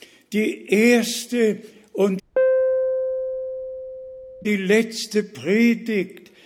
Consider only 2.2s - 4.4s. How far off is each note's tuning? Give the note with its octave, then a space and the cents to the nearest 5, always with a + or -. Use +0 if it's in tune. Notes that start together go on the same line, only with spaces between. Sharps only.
C5 -10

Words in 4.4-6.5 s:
die letzte Predigt